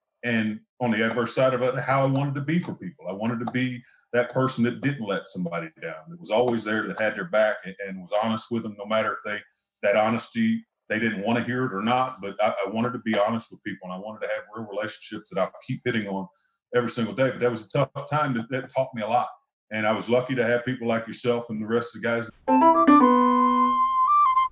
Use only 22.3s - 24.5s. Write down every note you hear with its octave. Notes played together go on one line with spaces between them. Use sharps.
C4 A5
E4 B5
E4 D6
D4 D6
B3 C6
D6
C6
C6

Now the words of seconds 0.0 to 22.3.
and on the adverse side of it how i wanted to be for people i wanted to be that person that didn't let somebody down. That was always there, that had their back, and, and was honest with them, no matter if they that honesty they didn't want to hear it or not. But I, I, wanted to be honest with people, and I wanted to have real relationships that I'll keep hitting on. Every single day. But that was a tough time that, that taught me a lot. And I was lucky to have people like yourself and the rest of the guys